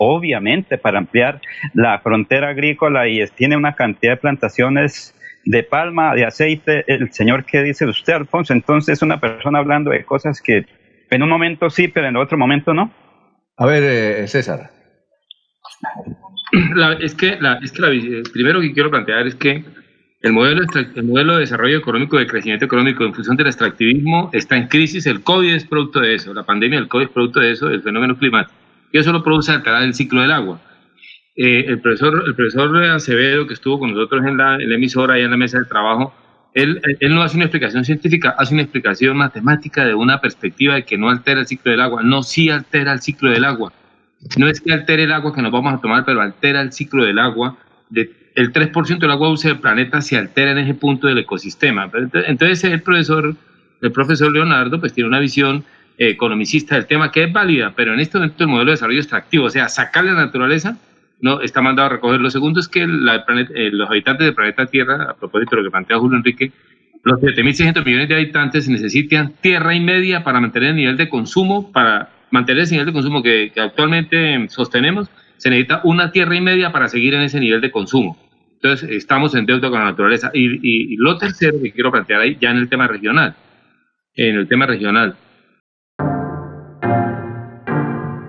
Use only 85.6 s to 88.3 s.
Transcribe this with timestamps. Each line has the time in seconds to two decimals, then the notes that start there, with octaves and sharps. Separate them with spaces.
85.99 F2 D3 G3 C4
86.83 A#2 G3 C4 F4
87.67 D3 F3 A#3 G4